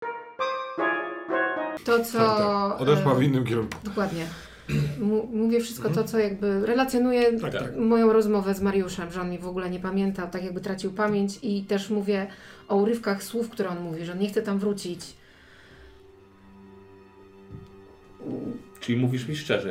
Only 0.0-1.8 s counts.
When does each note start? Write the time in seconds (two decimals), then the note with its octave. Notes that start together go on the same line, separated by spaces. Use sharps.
0.02 A#4
0.39 C5 D6 D#6
0.78 E4 F4 G#4 C#5 D5
1.29 E4 F#4 C5 C#5
1.56 D#4 D#5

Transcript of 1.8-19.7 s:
To, co... Tak, tak. Odeszła w e, innym kierunku. Dokładnie. Mówię wszystko to, co jakby relacjonuję Tak, tak. moją rozmowę z Mariuszem, że on mi w ogóle nie pamiętał, tak jakby tracił pamięć i też mówię o urywkach słów, które on mówi, że on nie chce tam wrócić. Czyli mówisz mi szczerze.